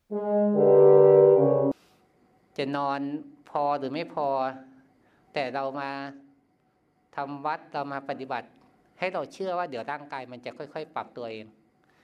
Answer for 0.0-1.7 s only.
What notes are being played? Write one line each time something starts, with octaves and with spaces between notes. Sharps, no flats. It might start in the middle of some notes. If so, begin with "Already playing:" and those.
G#3
D3 G4 A#4 B4 D5
C#3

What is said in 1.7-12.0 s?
จะนอนพอหรือไม่พอแต่เรามาทำวัดเรามาปฏิบัติให้เราเชื่อว่าเดี๋ยวร่างกายมันจะค่อย ๆ ปรับตัวเอง